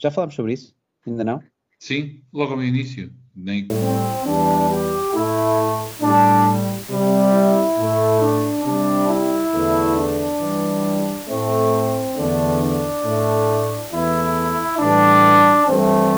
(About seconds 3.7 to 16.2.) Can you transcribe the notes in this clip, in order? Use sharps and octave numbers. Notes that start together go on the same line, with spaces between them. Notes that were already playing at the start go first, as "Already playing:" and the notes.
Already playing: A2 G3
C4
E2 E3 G3 D4
G4
A2 A3 E4
A2 G3 D4
C3 G3
E4
A2 A3
D4
C3 G3 D4
E4
E2 D3 A3
D4
G2 E3 G3
A2 A3 C4
E2 D3 A3 D4
D4
A2 A3
E2 E3 A3 E4
A2 E3 G3 D4
G2 E3 A3 C4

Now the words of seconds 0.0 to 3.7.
Já falámos sobre isso? Ainda não? Sim, logo no início, nem